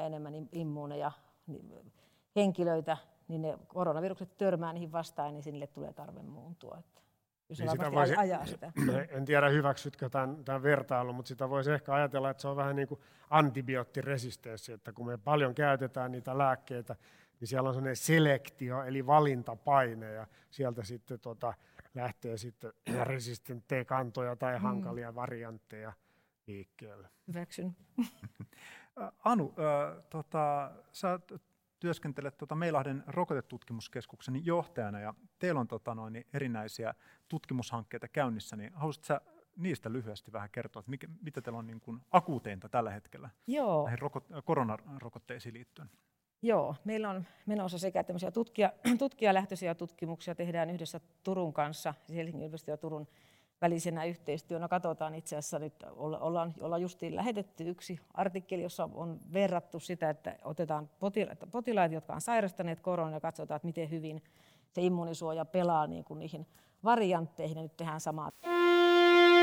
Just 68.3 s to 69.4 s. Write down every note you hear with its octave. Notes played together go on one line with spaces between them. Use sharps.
F4